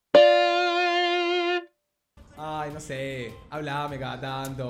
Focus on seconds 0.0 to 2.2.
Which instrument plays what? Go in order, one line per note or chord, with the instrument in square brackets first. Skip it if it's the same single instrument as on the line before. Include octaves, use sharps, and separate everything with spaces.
[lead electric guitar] F4 [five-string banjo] D5